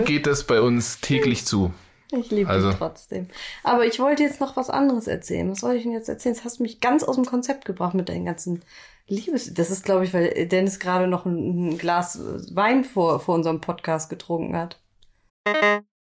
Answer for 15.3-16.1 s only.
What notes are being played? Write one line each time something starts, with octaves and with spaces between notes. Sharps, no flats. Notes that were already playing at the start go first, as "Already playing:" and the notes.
G#3
D#4
G#3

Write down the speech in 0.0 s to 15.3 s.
geht es bei uns täglich zu. Ich liebe Also- dich trotzdem. Aber ich wollte jetzt noch was anderes erzählen. Was soll ich denn jetzt erzählen? Das hast du mich ganz aus dem Konzept gebracht mit deinen ganzen Liebes. Das ist, glaube ich, weil Dennis gerade noch ein, ein Glas Wein vor, vor unserem Podcast getrunken hat.